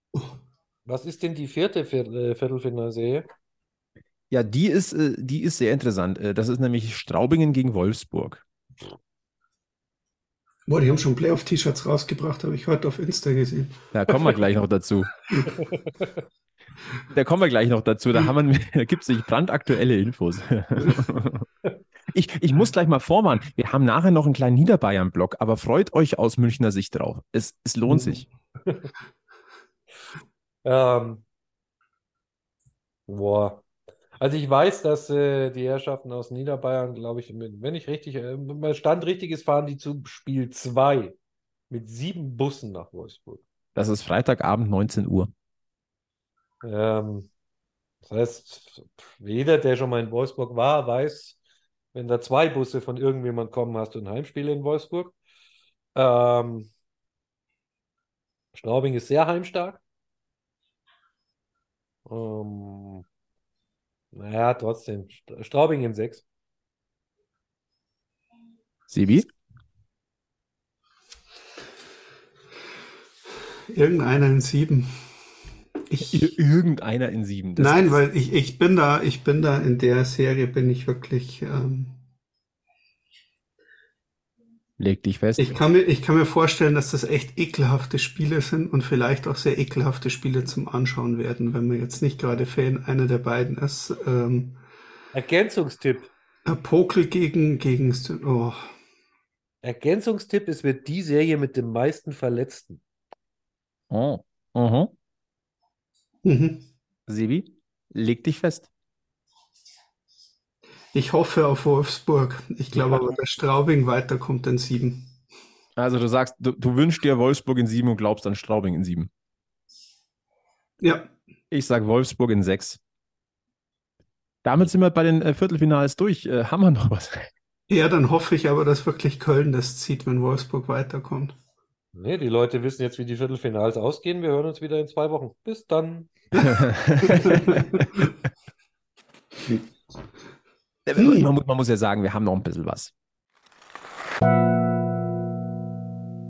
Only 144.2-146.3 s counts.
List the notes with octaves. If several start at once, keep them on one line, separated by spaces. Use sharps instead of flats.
A#2 F3 B4 E5 F#5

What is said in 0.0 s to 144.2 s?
Was ist denn die vierte äh, Viertelfinalserie? Ja, die ist, äh, die ist sehr interessant. Äh, Das ist nämlich Straubingen gegen Wolfsburg. Boah, die haben schon Playoff-T-Shirts rausgebracht, habe ich heute auf Insta gesehen. Da kommen wir gleich noch dazu. Da kommen wir gleich noch dazu. Da, haben wir, da gibt es sich brandaktuelle Infos. Ich, ich muss gleich mal vorwarnen. Wir haben nachher noch einen kleinen Niederbayern-Block, aber freut euch aus Münchner Sicht drauf. Es, es lohnt sich. Ähm, boah. Also ich weiß, dass äh, die Herrschaften aus Niederbayern, glaube ich, mit, wenn ich richtig, äh, wenn mein Stand richtig ist, fahren die zu Spiel 2 mit sieben Bussen nach Wolfsburg. Das ist Freitagabend 19 Uhr. Ähm, das heißt, jeder, der schon mal in Wolfsburg war, weiß, wenn da zwei Busse von irgendjemand kommen, hast du ein Heimspiel in Wolfsburg. Ähm, Straubing ist sehr heimstark. Ähm, naja, trotzdem. St- Straubing in 6. Sebi? Irgendeiner in 7. Ich, Irgendeiner in sieben. Das nein, weil ich, ich bin da, ich bin da in der Serie bin ich wirklich, ähm, Leg dich fest. ich kann mir, ich kann mir vorstellen, dass das echt ekelhafte Spiele sind und vielleicht auch sehr ekelhafte Spiele zum Anschauen werden, wenn man jetzt nicht gerade Fan einer der beiden ist. Ähm, Ergänzungstipp. Pokel gegen, gegen, oh, Ergänzungstipp, es wird die Serie mit den meisten Verletzten. Oh. Mhm. Mhm. Sebi, leg dich fest. Ich hoffe auf Wolfsburg. Ich glaube aber, dass Straubing weiterkommt in 7. Also du sagst, du, du wünschst dir Wolfsburg in sieben und glaubst an Straubing in sieben. Ja, Ich sage Wolfsburg in sechs. Damit sind wir bei den äh, Viertelfinals durch. Äh, haben wir noch was? ja, dann hoffe ich aber, dass wirklich Köln das zieht, wenn Wolfsburg weiterkommt. Nee, die Leute wissen jetzt, wie die Viertelfinals ausgehen. Wir hören uns wieder in zwei Wochen. Bis dann. Man, muss, man muss ja sagen, wir haben noch ein bisschen was.